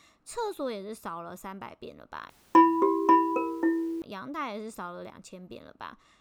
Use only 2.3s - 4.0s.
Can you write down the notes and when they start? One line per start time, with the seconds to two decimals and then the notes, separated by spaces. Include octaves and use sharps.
2.55 E4 B5
2.82 G4
3.09 E4 B5
3.36 A#4
3.63 E4